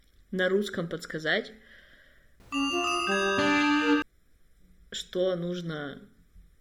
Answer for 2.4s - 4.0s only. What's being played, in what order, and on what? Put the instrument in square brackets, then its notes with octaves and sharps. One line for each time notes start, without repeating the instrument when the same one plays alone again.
[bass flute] C#4 [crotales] D6 F7
[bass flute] F4
[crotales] D#6 E7
[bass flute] G3 [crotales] G6 G#6
[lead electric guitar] D4
[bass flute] A#4